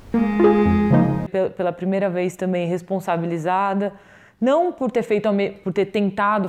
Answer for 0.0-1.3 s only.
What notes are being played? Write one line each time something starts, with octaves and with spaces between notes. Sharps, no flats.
G#3 A#3
F4 G#4
F2
C#3 F3 A#3 D#4